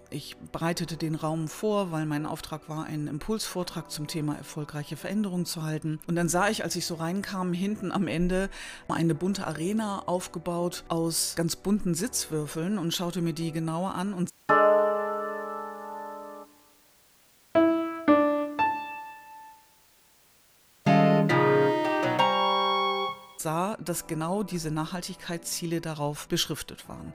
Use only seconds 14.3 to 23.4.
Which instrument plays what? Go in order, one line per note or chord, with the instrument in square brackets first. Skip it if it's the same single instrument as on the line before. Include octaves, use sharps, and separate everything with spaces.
[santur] G#3 D4 A4
[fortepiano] E4
D4
A5
[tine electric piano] D#3 G3 C#4 [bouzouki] G#3 F4 A4 [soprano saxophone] D#5
[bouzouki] A#2 C#3 F3 [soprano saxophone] D#4 [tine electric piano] F4 B6
[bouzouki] G4
B2 F#3
[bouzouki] G3 A#5 [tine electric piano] C5 G5 G#5 [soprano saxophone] C#6